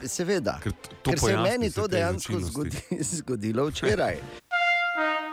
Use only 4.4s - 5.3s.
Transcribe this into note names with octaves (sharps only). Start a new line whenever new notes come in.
F5
D#4